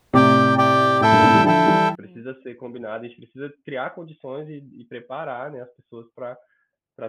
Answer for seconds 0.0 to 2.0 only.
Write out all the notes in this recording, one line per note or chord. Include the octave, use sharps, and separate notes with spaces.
A2 C3 G4 D5 G5
G4 D5 G5
A2 E4 A4 E5 G5
G2 A#2
A2 C3
E3 G3
D3 F3 E4 A4 E5 G5
E3 G3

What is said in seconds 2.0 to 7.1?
Precisa ser combinado, a gente precisa criar condições e, e preparar né, as pessoas para